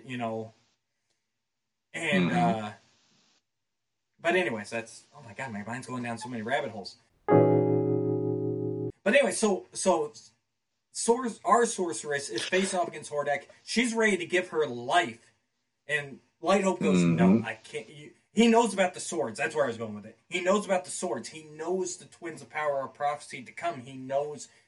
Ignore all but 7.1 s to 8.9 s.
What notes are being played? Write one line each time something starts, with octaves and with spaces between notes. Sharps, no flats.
A#2 E3 C#4 D#4 F#4 G#4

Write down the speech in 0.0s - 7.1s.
You know, And Mhm. uh but anyways, that's oh my god, my mind's going down so many rabbit holes.